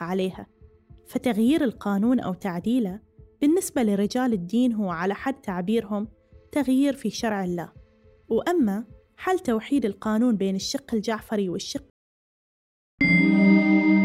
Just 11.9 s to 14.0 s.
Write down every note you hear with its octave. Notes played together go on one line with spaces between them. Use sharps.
F3 G3 C#4 D#4 C7